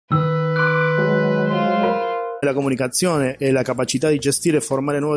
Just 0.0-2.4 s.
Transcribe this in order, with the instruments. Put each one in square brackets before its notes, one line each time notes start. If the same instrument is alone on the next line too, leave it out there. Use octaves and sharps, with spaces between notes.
[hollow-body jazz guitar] D#3 [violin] B4 [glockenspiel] E6
[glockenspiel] C6 F#6 [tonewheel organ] D6
[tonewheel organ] F#3 G#3
[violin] F4 C5
[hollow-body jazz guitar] A#4 B5